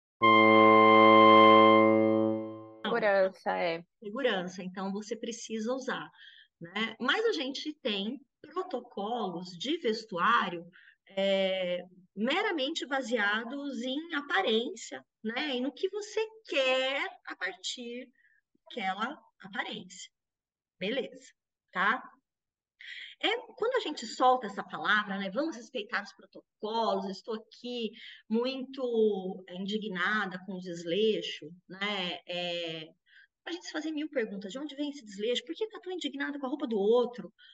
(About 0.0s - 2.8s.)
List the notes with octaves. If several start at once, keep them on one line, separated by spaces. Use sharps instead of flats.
A2 C6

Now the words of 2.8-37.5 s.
Segurança, é. Segurança, então você precisa usar. Né? Mas a gente tem protocolos de vestuário é, meramente baseados em aparência, né? E no que você quer a partir daquela aparência. Beleza, tá? É, quando a gente solta essa palavra, né, vamos respeitar os protocolos, estou aqui muito indignada com o desleixo, né, é, a gente se fazer mil perguntas, de onde vem esse desleixo, por que está tão indignada com a roupa do outro,